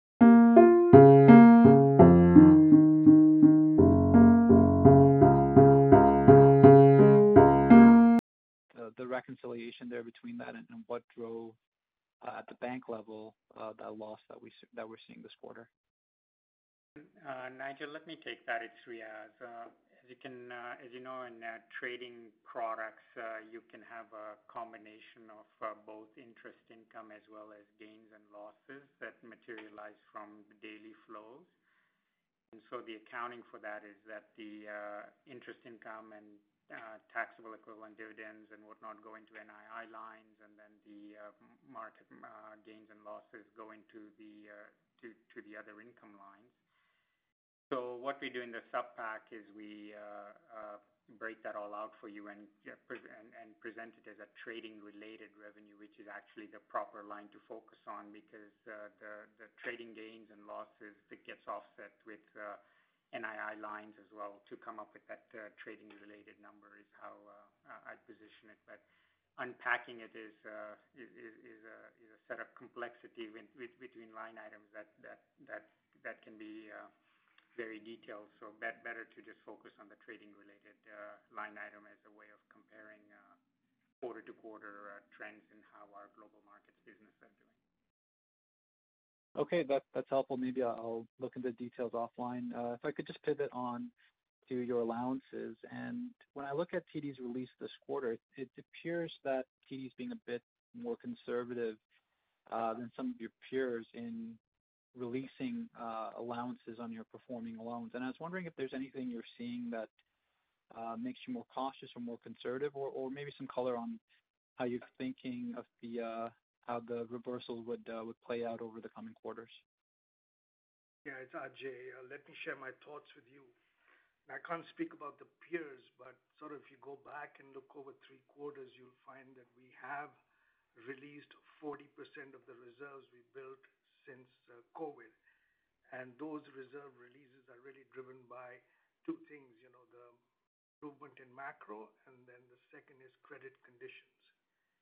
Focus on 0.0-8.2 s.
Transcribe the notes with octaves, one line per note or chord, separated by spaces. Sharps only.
A#3
F4
C#3
A#3
C#3
F2
D#3
D#3
D#3
D#3
F#1
A#3
F#1
C#3
C#2
C#3
C#2
C#3
C#3
G#3
C#2
A#3